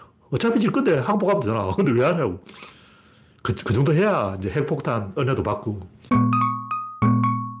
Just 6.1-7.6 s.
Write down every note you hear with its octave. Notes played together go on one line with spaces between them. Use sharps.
A#2 G#3 B3 C#6
D#6
C#6
D#6
A#2 G#3 B3 C#6
C#6